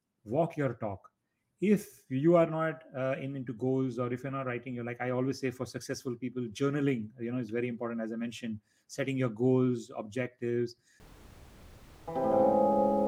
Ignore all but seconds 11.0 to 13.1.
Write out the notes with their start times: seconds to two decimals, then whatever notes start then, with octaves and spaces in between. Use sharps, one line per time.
12.07 E3
12.15 C3
12.23 A2
12.31 G#2
12.39 C#3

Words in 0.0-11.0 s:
walk your talk if you are not uh, in into goals or if you're not writing you're like i always say for successful people journaling you know is very important as i mentioned setting your goals objectives.